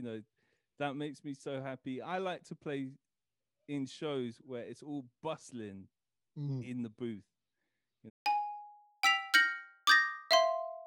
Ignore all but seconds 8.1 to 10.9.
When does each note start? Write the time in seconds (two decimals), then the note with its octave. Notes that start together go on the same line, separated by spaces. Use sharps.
8.26 G#5
9.03 G5 E6 B6 F7
9.34 F6 G6 A#6 C#7 F#7
9.87 D6 D#6 G6 A6 A#6
10.31 E5 F5 C6